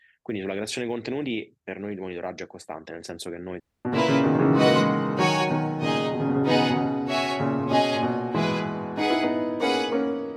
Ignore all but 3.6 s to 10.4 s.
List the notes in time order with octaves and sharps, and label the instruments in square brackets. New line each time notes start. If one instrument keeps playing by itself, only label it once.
[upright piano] B2
[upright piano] A#2 C#3 [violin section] A#3 E4 B4
[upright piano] A#2 C#3
B2 D#3
D#3
C#3 E3
[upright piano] G#3 [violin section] F#4 B4 D#5 F#5
[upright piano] A#3
E3 G#3
[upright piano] D#3 F#3 [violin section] F#4 C#5 G#5
[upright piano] B2 D#3
[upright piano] A#2 C#3 [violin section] D#4 G#4 D#5
[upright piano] B2
C#3
B2
C#3
B2
[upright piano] C#3 [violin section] B3 D#4 G#4 D#5 F#5
[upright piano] B2
C#3
B2
C#3
B2
[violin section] F#4 C#5 E5 G#5
[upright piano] A#2 C#3
A#2
[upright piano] B2 [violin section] C#4 G#4 D#5 G#5
[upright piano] A#2
B2
[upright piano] E3 G#3 [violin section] E4 G#4 B4
[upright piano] D#4 [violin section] G#4 B4 F#5
[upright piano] E4
B3 D#4
[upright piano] A#3 C#4 [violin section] G#4 B4 F#5
[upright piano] A#3 C#4